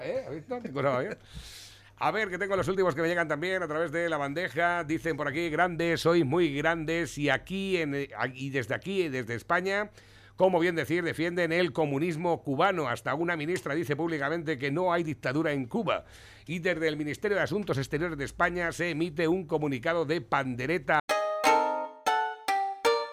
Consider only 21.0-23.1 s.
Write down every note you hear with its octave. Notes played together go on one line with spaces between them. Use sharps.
G#4 D#5
C4 D#4 A4 A#4
A4 F#5
G4
A#4 D5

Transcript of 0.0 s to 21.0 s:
¿Eh? ¿Has visto? Qué cosa bien. A ver, que tengo los últimos que me llegan también a través de la bandeja. Dicen por aquí, grandes, sois muy grandes. Y aquí, en, y desde aquí, desde España, como bien decir, defienden el comunismo cubano. Hasta una ministra dice públicamente que no hay dictadura en Cuba. Y desde el Ministerio de Asuntos Exteriores de España se emite un comunicado de pandereta